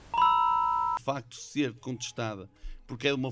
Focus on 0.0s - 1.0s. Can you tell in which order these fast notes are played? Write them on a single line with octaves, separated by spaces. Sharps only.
A#5 B5 E6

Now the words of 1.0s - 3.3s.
facto ser contestada, porque é de uma